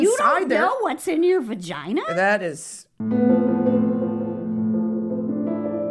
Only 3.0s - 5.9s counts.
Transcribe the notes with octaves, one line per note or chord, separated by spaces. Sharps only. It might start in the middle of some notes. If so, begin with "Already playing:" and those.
Already playing: A2
A2 B3
F3 C4
F3 B3
A2 C4
A2
F3
F3
A2
A2
F3
F3
A2 C4
A2 D4
F3 E4
F3 D5